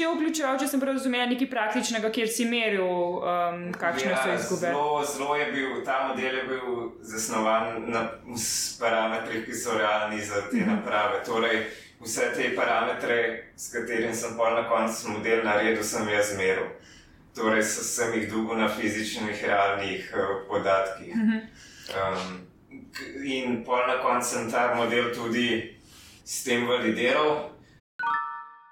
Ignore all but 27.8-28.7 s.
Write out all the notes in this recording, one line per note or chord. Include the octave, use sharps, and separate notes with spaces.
A#5 D6 E6 F#6 A6